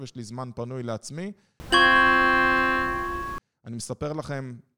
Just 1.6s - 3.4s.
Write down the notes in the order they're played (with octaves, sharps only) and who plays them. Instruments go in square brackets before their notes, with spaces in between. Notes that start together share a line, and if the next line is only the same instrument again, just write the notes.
[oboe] C4 [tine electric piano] F4 [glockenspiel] C#6 G#6 F#7